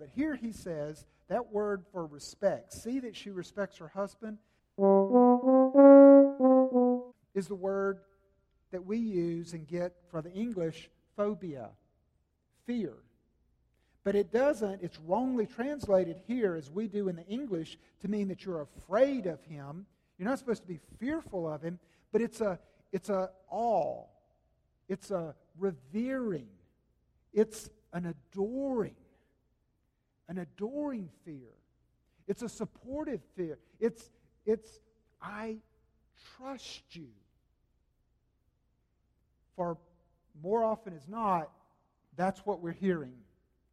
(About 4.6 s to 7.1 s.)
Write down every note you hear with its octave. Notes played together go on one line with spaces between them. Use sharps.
G3
B3
C4
C#4
C4
B3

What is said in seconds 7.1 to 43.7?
is the word that we use and get for the English phobia, fear. But it doesn't, it's wrongly translated here as we do in the English to mean that you're afraid of him. You're not supposed to be fearful of him, but it's a it's a awe. It's a revering. It's an adoring. An adoring fear. It's a supportive fear. It's it's I trust you. For more often as not, that's what we're hearing.